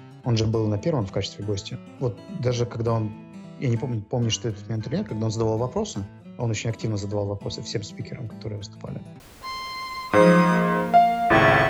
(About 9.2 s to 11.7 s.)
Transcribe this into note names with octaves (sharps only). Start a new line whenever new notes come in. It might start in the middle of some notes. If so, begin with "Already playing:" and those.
C6
G#2 F3 F#3 C5 D#6
A#3
F5
G#1 C#2 A2 E5 F#5 C#6